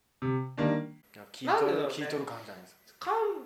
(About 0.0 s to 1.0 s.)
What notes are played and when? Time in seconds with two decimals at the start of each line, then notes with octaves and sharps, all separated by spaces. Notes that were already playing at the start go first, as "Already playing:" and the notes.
0.22 C3
0.58 D#3 G3 A#3 D4